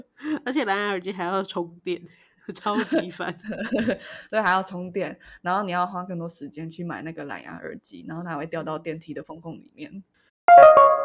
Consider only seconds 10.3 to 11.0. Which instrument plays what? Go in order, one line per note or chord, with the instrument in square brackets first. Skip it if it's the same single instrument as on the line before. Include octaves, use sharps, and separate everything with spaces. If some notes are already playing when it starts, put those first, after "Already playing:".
[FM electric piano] F5
C#5
D#5
C#5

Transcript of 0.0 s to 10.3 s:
而且蓝牙耳机还要充电，超级烦。对，还要充电，然后你要花更多时间去买那个蓝牙耳机，然后它会掉到电梯的缝缝里面。